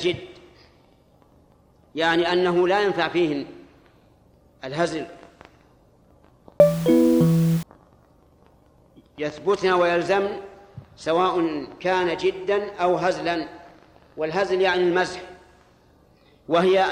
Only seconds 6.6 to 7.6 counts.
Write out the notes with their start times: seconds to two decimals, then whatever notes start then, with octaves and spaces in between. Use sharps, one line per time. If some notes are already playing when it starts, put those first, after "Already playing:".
Already playing: E3 D5
6.86 B3 E4 B4
7.20 E3